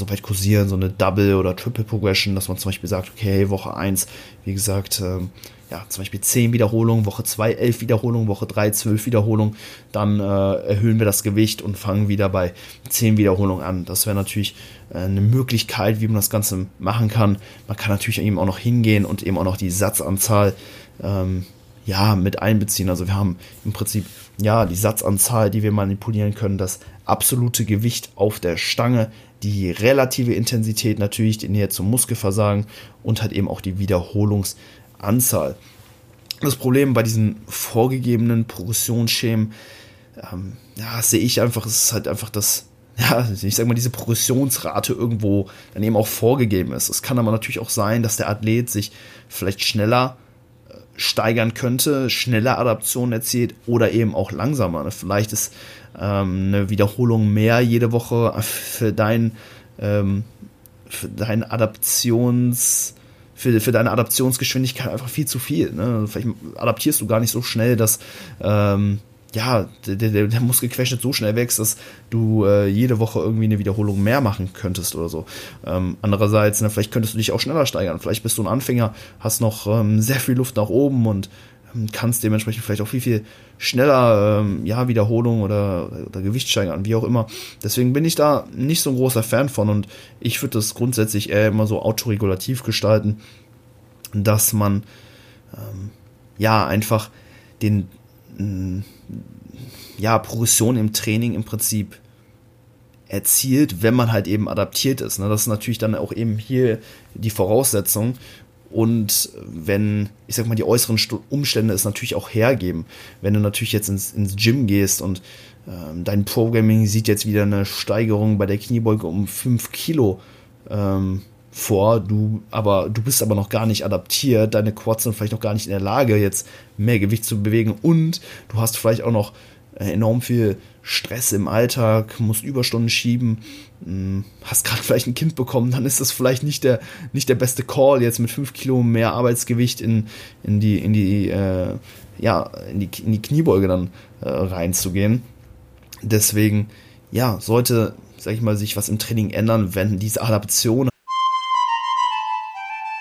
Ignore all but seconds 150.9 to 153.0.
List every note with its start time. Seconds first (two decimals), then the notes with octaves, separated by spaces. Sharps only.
151.08 C6
151.31 C6
151.53 B5
151.67 A#5
151.82 C6
151.96 B5
152.10 A5
152.26 A5
152.54 G5
152.70 A5
152.84 A5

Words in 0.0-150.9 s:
so weit kursieren, so eine Double- oder Triple-Progression, dass man zum Beispiel sagt, okay, Woche 1, wie gesagt, ähm, ja, zum Beispiel 10 Wiederholungen, Woche 2 11 Wiederholungen, Woche 3 12 Wiederholungen, dann äh, erhöhen wir das Gewicht und fangen wieder bei 10 Wiederholungen an. Das wäre natürlich äh, eine Möglichkeit, wie man das Ganze machen kann. Man kann natürlich eben auch noch hingehen und eben auch noch die Satzanzahl ähm, ja, mit einbeziehen. Also wir haben im Prinzip ja die Satzanzahl, die wir manipulieren können, das absolute Gewicht auf der Stange, die relative Intensität natürlich, die Nähe zum Muskelversagen und halt eben auch die Wiederholungs- Anzahl. Das Problem bei diesen vorgegebenen Progressionsschemen, ähm, ja, sehe ich einfach, es ist halt einfach das, ja, ich sag mal, diese Progressionsrate irgendwo dann eben auch vorgegeben ist. Es kann aber natürlich auch sein, dass der Athlet sich vielleicht schneller steigern könnte, schneller Adaptionen erzielt oder eben auch langsamer. Ne? Vielleicht ist ähm, eine Wiederholung mehr jede Woche für dein, ähm, für dein Adaptions, für, für deine Adaptionsgeschwindigkeit einfach viel zu viel. Ne? Vielleicht adaptierst du gar nicht so schnell, dass, ähm, ja, der, der, der Muskelquerschnitt so schnell wächst, dass du äh, jede Woche irgendwie eine Wiederholung mehr machen könntest oder so. Ähm, andererseits, ne, vielleicht könntest du dich auch schneller steigern. Vielleicht bist du ein Anfänger, hast noch ähm, sehr viel Luft nach oben und ähm, kannst dementsprechend vielleicht auch viel, viel schneller ähm, ja, Wiederholung oder, oder Gewicht steigern, wie auch immer. Deswegen bin ich da nicht so ein großer Fan von und ich würde das grundsätzlich eher immer so autoregulativ gestalten, dass man ähm, ja einfach den mh, ja, Progression im Training im Prinzip erzielt, wenn man halt eben adaptiert ist. Ne? Das ist natürlich dann auch eben hier die Voraussetzung. Und wenn, ich sag mal, die äußeren Umstände es natürlich auch hergeben, wenn du natürlich jetzt ins, ins Gym gehst und ähm, dein Programming sieht jetzt wieder eine Steigerung bei der Kniebeuge um 5 Kilo ähm, vor, du aber du bist aber noch gar nicht adaptiert, deine Quads sind vielleicht noch gar nicht in der Lage, jetzt mehr Gewicht zu bewegen und du hast vielleicht auch noch enorm viel Stress im Alltag, musst Überstunden schieben, hm, hast gerade vielleicht ein Kind bekommen, dann ist das vielleicht nicht der, nicht der beste Call, jetzt mit 5 Kilo mehr Arbeitsgewicht in, in die, in die, äh, ja, in die, in die Kniebeuge dann äh, reinzugehen. Deswegen, ja, sollte, sag ich mal, sich was im Training ändern, wenn diese Adaption